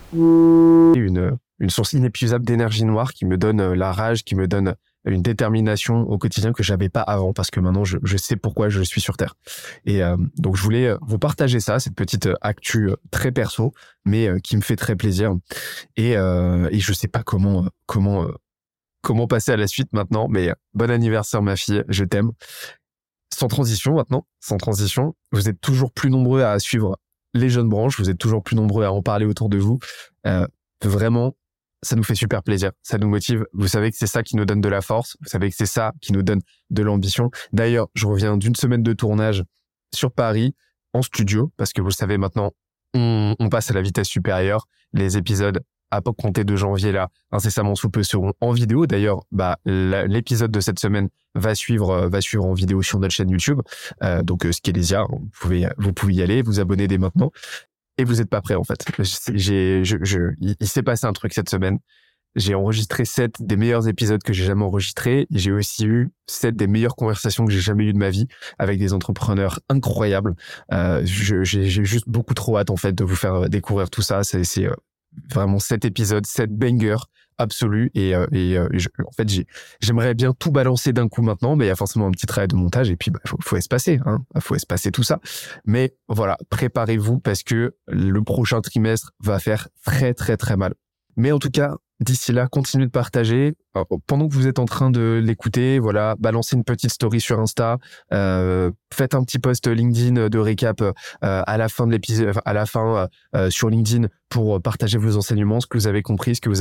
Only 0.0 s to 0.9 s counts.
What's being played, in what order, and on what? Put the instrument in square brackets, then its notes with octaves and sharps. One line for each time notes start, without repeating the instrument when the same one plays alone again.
[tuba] E3